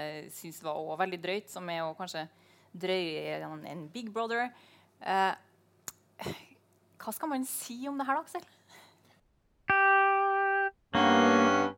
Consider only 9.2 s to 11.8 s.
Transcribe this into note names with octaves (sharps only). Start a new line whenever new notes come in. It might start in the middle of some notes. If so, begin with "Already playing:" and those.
G4
G2 A#3 B3 C#4